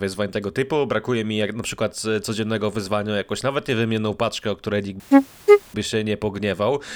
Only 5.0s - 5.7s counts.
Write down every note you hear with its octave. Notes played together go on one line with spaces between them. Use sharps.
C#4
G#4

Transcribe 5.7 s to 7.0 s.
by się nie pogniewał,